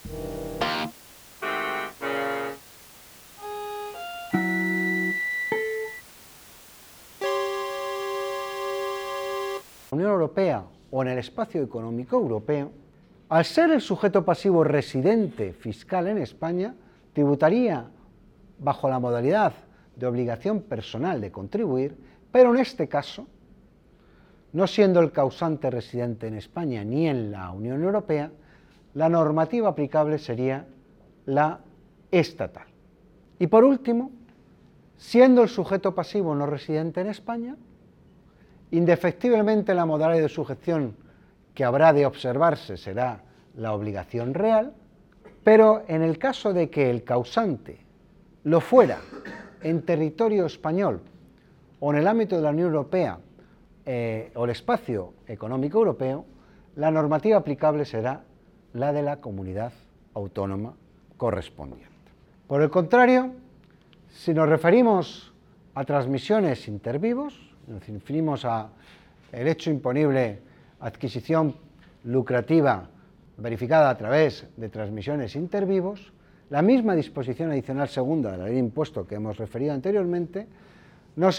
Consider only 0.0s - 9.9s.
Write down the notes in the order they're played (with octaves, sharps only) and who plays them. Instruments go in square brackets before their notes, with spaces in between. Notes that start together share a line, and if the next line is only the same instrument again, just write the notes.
[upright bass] E1 [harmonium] G2 D#3 E3
[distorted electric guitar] D#2 [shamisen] F4
[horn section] G#2 D#3 A3 C4 F#4 G4
A#2 C#3
[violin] G#4
F5
[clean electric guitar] F#3 E4 F#4 [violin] B6
[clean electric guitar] A4
[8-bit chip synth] G4 C#5 C6